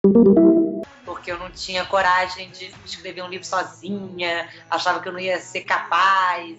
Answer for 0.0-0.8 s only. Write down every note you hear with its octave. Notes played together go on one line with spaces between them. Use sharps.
G3
A#3
G3
E4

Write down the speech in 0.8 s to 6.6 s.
porque eu não tinha coragem de escrever um livro sozinha, achava que eu não ia ser capaz